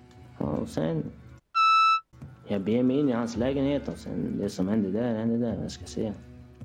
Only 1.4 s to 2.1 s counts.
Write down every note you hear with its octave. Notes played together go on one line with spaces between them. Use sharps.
E6